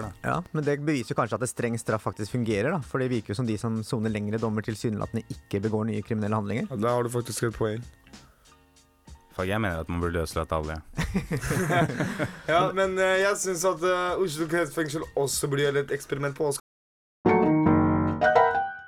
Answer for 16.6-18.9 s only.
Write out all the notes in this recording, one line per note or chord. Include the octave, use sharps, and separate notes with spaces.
A#1 F#3 A3 A#3 A5 C#7
D#3 D#4
F#1 D#3
D#5 F#5 F#6 G6
A#4 E5 F#5 G5 B5
G5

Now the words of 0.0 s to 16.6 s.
da. Ja, Men det beviser jo kanskje at det streng straff faktisk fungerer. da, For det virker jo som de som soner lengre dommer, tilsynelatende ikke begår nye kriminelle handlinger. Da har du faktisk et poeng. Fuck, jeg mener at man burde løslate alle. Ja, men uh, jeg syns at uh, Oslo kretsfengsel også blir et eksperiment på oss,